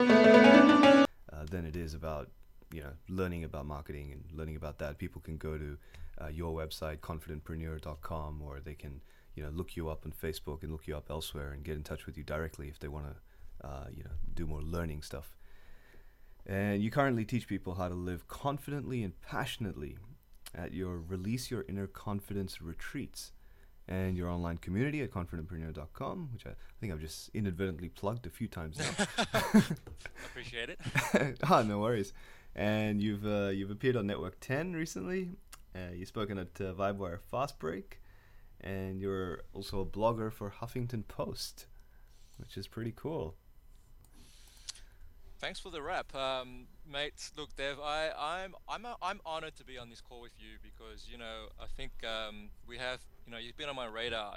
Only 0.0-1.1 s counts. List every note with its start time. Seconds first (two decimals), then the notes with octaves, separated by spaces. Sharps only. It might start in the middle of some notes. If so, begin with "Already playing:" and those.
Already playing: B3
0.10 A3
0.24 A3
0.34 B3
0.44 C#4
0.54 D4
0.69 D4
0.83 C#4